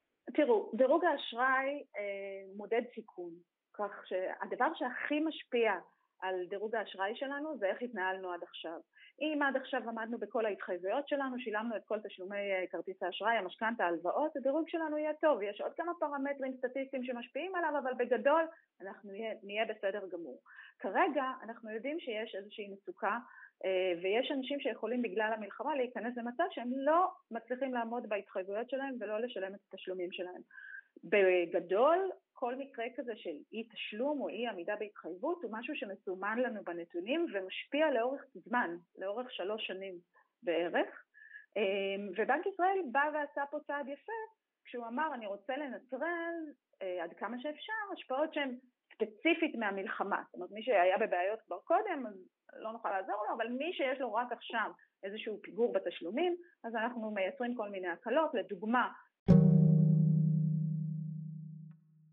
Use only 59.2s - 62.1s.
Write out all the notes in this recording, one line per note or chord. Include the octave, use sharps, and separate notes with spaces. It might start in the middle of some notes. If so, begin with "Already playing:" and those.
D#3 F#3 G3